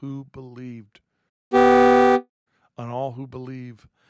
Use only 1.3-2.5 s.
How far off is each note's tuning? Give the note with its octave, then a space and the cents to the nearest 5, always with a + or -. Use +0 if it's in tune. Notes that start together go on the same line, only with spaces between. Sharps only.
B3 +0 G4 -15